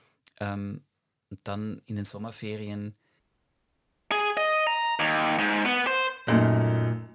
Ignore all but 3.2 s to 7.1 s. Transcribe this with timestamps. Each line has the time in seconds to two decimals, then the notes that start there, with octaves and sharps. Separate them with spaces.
4.12 G#4
4.37 D#5
4.67 A#5
4.99 D#2
5.38 G#2
5.66 B3
5.87 C5
6.28 F#2 A#2 A3 D#4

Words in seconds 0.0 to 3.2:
ähm, und dann in den Sommerferien